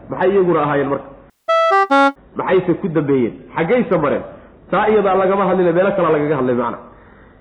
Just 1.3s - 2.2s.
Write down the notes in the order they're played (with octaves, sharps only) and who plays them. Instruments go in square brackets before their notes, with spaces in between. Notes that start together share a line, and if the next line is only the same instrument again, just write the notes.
[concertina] E5
G4
C#4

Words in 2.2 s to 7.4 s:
Maxayse ku dambeeyeen? Xaggaysa mareen? Taa iyadaa lagama hadlina meelo kalaa lagaga hadlay macna